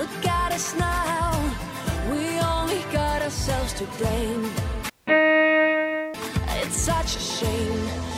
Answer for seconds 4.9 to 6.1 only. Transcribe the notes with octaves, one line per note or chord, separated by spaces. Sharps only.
D#4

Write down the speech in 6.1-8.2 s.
It's such a shame.